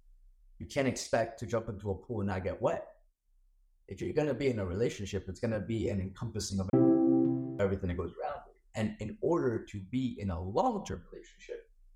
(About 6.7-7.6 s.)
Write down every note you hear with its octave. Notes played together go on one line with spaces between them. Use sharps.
C3 C4 E4 G4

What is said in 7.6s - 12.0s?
everything that goes around it. And in order to be in a long term relationship,